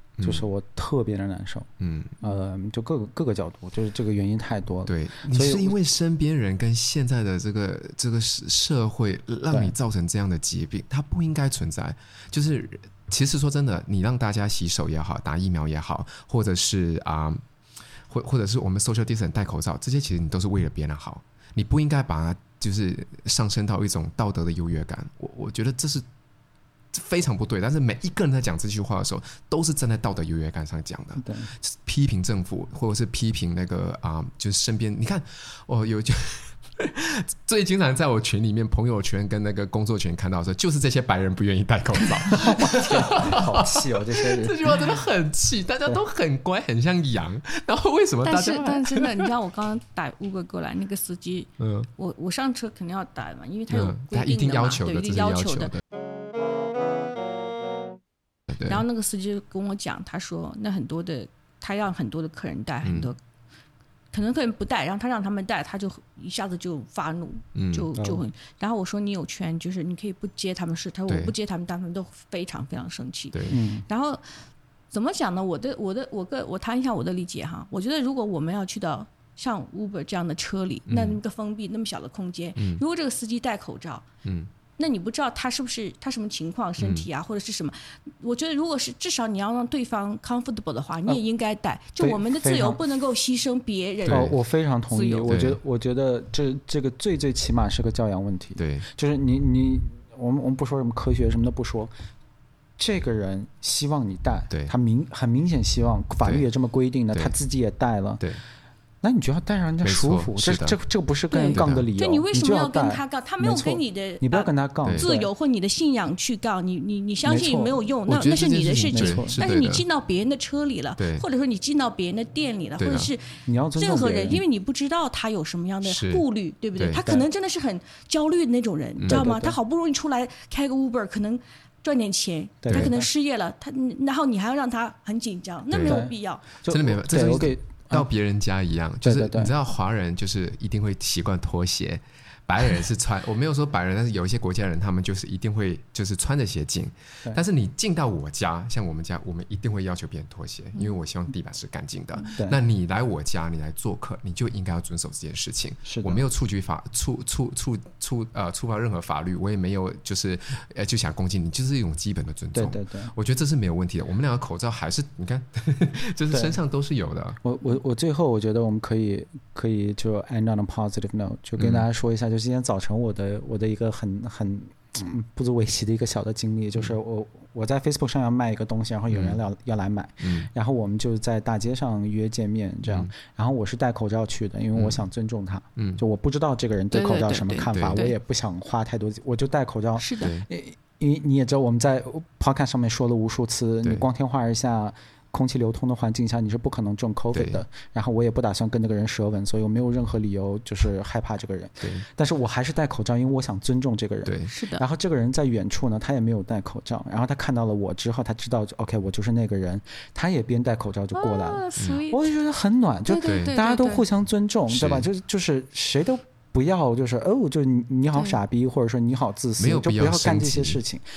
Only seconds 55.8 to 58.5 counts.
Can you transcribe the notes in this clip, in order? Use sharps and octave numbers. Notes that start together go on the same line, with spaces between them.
C#3 F#3 G#3
C#3 E3 A#3
C#3 E3 B3
A#2 F#3 A#3
B2 F#3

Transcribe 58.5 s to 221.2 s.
然后那个司机跟我讲，他说那很多的，他让很多的客人戴很多。可能客人不带，然后他让他们带，他就一下子就发怒，嗯、就就很。然后我说你有权，就是你可以不接他们事。他说我不接他们，他们都非常非常生气。对，然后怎么讲呢？我的我的我个我谈一下我的理解哈。我觉得如果我们要去到 像 Uber 这样的车里，那那个封闭那么小的空间，嗯、如果这个司机戴口罩，嗯。那你不知道他是不是他什么情况，身体啊，或者是什么？我觉得如果是至少你要让对方 comfortable 的话，你也应该带。就我们的自由不能够牺牲别人。哦，我非常同意。我觉得，我觉得这这个最最起码是个教养问题。对，就是你你我们我们不说什么科学什么的不说，这个人希望你带，对，他明很明显希望法律也这么规定的，他自己也带了。对。那你就要带上人家舒服，这这这不是跟人杠的理由。就你为什么要跟他杠？他没有给你的，你不要跟他杠自由或你的信仰去杠。你你你相信没有用，那那是你的事情。但是你进到别人的车里了，或者说你进到别人的店里了，或者是任何人，因为你不知道他有什么样的顾虑，对不对？他可能真的是很焦虑的那种人，你知道吗？他好不容易出来开个 Uber，可能 赚点钱，他可能失业了，他然后你还要让他很紧张，那没有必要。真的没有，这是我给。到别人家一样，就是你知道，华人就是一定会习惯拖鞋。白人是穿， 我没有说白人，但是有一些国家人，他们就是一定会就是穿着鞋进。但是你进到我家，像我们家，我们一定会要求别人脱鞋，因为我希望地板是干净的。那你来我家，你来做客，你就应该要遵守这件事情。我没有触及法，触触触触呃触犯任何法律，我也没有就是呃就想攻击你，就是一种基本的尊重。对对对，我觉得这是没有问题的。我们两个口罩还是 你看，就是身上都是有的。我我我最后我觉得我们可以可以就 end on a positive note，就跟大家说一下，就今天早晨我的我的一个很很 不足为奇的一个小的经历，就是我我在 Facebook 上要卖一个东西，然后有人要要来买，然后我们就在大街上约见面这样，然后我是戴口罩去的，因为我想尊重他，就我不知道这个人对口罩什么看法，我也不想花太多，我就戴口罩。是的，因为你也知道我们在 Podcast 上面说了无数次，你光天化日下。空气流通的环境下，你是不可能中 COVID 的。然后我也不打算跟那个人舌吻，所以我没有任何理由就是害怕这个人。对。但是我还是戴口罩，因为我想尊重这个人。对，是的。然后这个人在远处呢，他也没有戴口罩。然后他看到了我之后，他知道 OK，我就是那个人。他也边戴口罩就过来了。我也觉得很暖，就大家都互相尊重，对吧？就就是谁都不要就是哦，就你你好傻逼，或者说你好自私，就不要干这些事情。